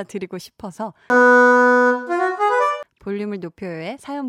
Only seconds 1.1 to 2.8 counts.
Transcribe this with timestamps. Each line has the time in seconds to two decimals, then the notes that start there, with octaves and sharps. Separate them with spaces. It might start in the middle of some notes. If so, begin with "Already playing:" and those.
Already playing: B3
2.09 F4
2.19 F#4
2.39 G#4
2.50 B4
2.60 D5